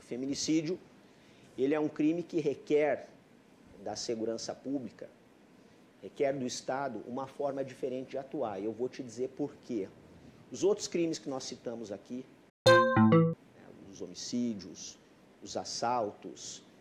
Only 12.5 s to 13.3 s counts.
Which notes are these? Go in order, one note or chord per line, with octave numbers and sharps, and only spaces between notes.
A#2 C5
A2
E3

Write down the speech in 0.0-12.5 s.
O feminicídio, ele é um crime que requer da segurança pública requer do Estado uma forma diferente de atuar. E eu vou te dizer por quê. Os outros crimes que nós citamos aqui,